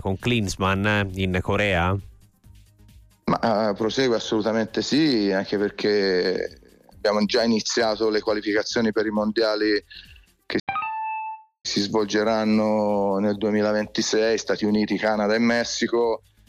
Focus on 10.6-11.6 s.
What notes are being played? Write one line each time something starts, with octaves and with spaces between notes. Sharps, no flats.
G5
D#6
A5